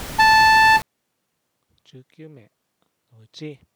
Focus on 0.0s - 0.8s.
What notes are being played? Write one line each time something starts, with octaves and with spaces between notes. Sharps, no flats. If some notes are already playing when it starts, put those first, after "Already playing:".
A5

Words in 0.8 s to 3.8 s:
19名 のうち